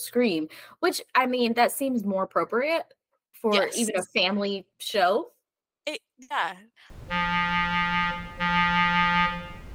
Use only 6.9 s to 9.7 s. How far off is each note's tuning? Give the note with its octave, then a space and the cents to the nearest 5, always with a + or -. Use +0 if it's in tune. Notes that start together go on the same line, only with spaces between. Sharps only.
F3 +5
F3 +5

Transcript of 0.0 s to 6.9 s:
scream, which I mean, that seems more appropriate for even a family show. It, yeah,